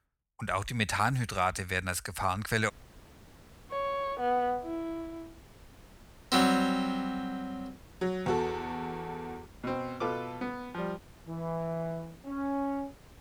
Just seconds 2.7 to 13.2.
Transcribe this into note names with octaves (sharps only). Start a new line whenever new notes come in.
C#5
B3
E4
F#3 G3 C4
F#3
E2 F#4 A4
B2 C4
B2 F4 A4 B4 D6
B3
F3 G3
E3
C#4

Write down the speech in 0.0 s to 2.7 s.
Und auch die Methanhydrate werden als Gefahrenquelle